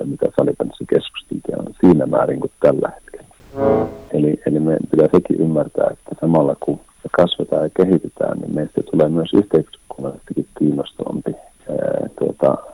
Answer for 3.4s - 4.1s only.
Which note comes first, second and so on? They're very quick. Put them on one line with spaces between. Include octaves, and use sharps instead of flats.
C#3 A2 E2